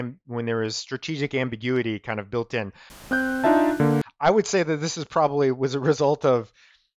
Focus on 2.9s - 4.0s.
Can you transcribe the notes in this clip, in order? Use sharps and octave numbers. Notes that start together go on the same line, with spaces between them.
C4 F#6 G6
D4 D#4 F4 E5 A5
D3 A#3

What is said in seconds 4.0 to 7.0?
I would say that this is probably was a result of